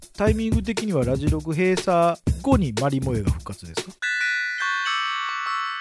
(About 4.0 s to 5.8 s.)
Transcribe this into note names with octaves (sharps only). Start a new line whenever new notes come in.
F#6 G#6 A6 B6 E7
F#6 A#6 B6 D7 D#7
C#6 F#6 G6 A6 C7 G7
D6 E6 G#6 C#7 E7 F#7
C#6
C#6 E6